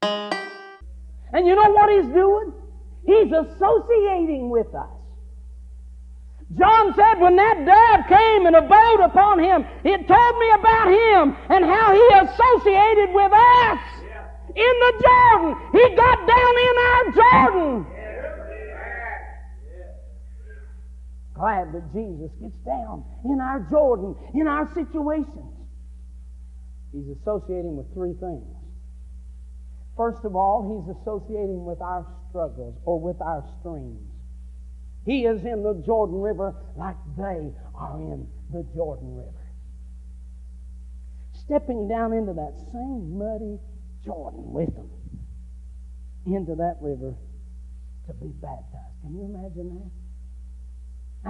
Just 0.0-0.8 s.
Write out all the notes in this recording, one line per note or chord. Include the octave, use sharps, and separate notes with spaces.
G#3
G4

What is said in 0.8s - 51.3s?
And you know what he's doing? He's associating with us. John said when that dove came and abode upon him, it told me about him and how he associated with us in the Jordan. He got down in our Jordan. Glad that Jesus gets down in our Jordan, in our situations. He's associating with three things. First of all, he's associating with our struggles or with our streams. He is in the Jordan River like they are in the Jordan River. Stepping down into that same muddy Jordan with them, into that river to be baptized. Can you imagine that?